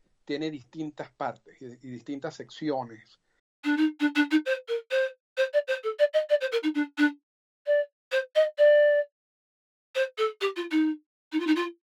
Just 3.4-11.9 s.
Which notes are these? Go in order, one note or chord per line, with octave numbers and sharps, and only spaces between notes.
D4
D#4
D4
D4
D#4
C5
A#4
C5
C5
D5
C5
A4
D5
D#5
D5
C5
A#4
D#4
D4
D4
D5
C5
D#5
D5
C5
A4
G4
F4
D#4
D#4
F4
D#4
F4